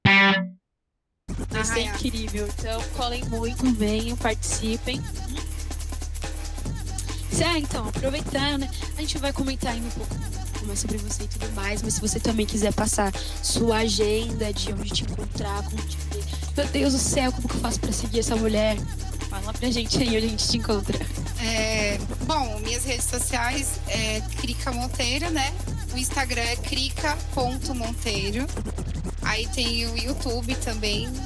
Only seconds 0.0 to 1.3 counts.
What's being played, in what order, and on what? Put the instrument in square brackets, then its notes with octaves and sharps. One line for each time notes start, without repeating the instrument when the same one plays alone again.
[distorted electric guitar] G3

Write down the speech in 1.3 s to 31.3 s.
Vai ser incrível. Então, colhem muito, venham, participem. É, então, aproveitando, né? A gente vai comentar ainda um pouco mais sobre você e tudo mais, mas se você também quiser passar sua agenda de onde te encontrar, como te ver. Meu Deus do céu, como que eu faço pra seguir essa mulher? Fala pra gente aí onde a gente te encontra. É, bom, minhas redes sociais é Crica Monteiro, né? O Instagram é crica.monteiro. Aí tem o YouTube também,